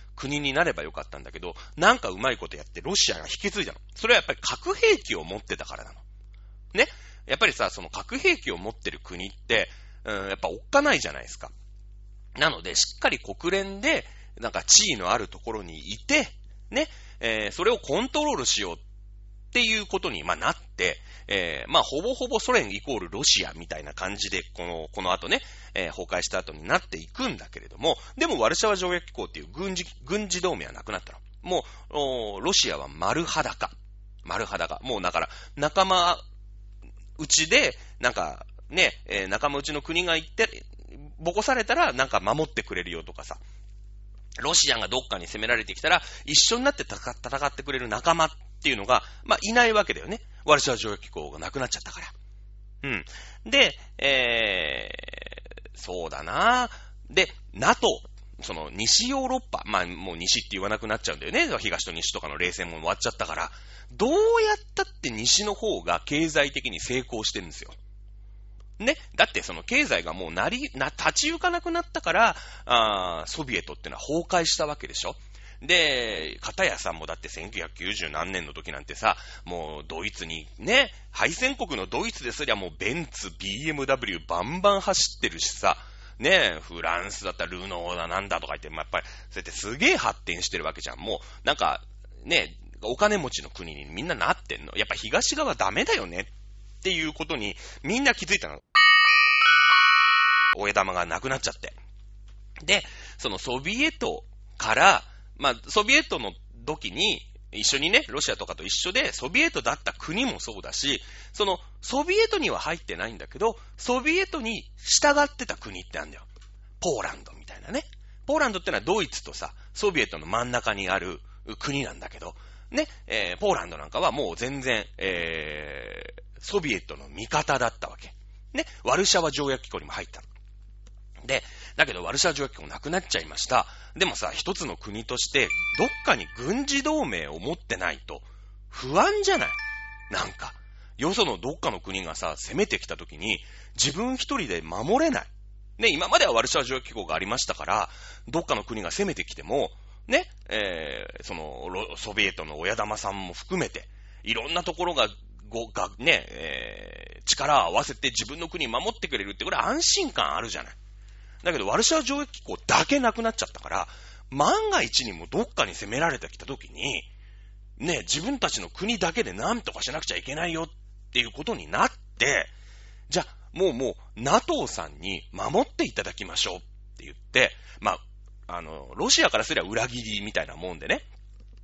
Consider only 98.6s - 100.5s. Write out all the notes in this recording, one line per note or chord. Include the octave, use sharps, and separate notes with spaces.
D6 D#6 A#6 C#7 F#7
D6 D7 D#7
E6 F#6
C#6 D6